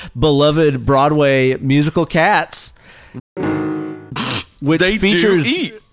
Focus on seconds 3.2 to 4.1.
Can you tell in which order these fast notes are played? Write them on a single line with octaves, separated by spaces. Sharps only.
F#3 D3 G#2 D#3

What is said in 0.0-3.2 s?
beloved Broadway musical Cats,